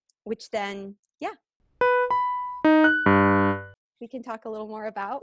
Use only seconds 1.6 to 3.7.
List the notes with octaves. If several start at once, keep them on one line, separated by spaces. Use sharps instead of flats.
B4
B5
D#4
F#6
G2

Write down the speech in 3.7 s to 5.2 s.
we can talk a little more about.